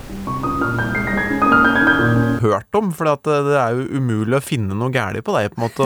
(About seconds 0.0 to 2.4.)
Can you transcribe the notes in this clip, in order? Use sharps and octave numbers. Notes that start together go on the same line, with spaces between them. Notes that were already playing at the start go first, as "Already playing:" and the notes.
G3
C3 C#6
C#2 D#6
A#2 F6
C2 G6
G#3 C7
A#6
G#3 G#6
C#4
D#6
A#3
F6
C#4 G6
G#6
D#3
G6
A#2
C#4